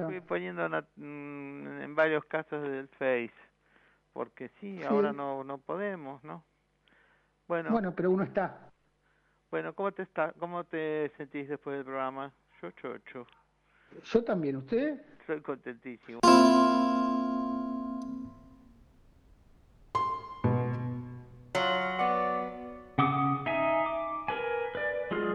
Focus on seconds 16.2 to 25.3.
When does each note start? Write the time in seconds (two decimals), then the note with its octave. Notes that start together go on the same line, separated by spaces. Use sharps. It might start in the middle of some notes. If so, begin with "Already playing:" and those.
16.24 A#3 C4 E4 F4
19.95 C6
20.44 B2
21.55 F#3 F4
21.99 B3 D5 F#5
22.98 C#3 F#5 D6 D#6
23.46 D#4 E5 G#5
23.86 D6
24.28 A#4 B4 G#5
24.75 B4 D5
25.11 F#3 G#3 F4 G#4 F6